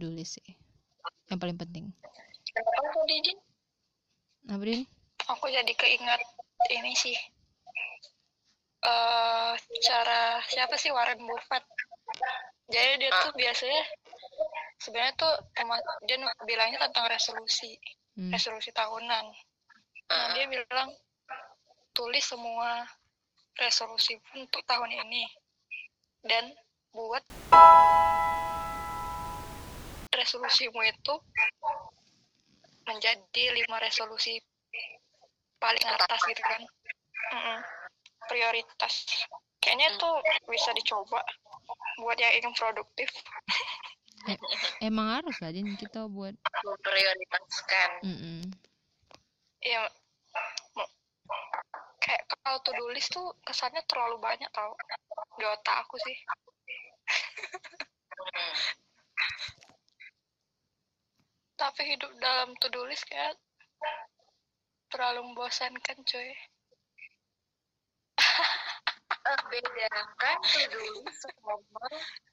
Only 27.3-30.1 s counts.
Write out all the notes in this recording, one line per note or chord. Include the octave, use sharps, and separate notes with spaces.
E5 G#5 B5 E6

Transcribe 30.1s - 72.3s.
resolusimu itu menjadi lima resolusi paling atas gitu kan. Mm-mm. prioritas. Kayaknya itu bisa dicoba buat yang ingin produktif. E- emang harus lah Din kita buat. Memprioritaskan. Mm-mm. ya m- kayak kalau list tuh kesannya terlalu banyak tau di otak aku sih Hmm. Tapi hidup dalam to do list kayak terlalu membosankan cuy Eh, bedakan to do list sama